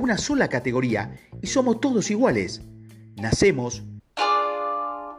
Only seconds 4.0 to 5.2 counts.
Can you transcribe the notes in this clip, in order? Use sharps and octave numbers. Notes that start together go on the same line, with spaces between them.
D4 F4 G#4 D5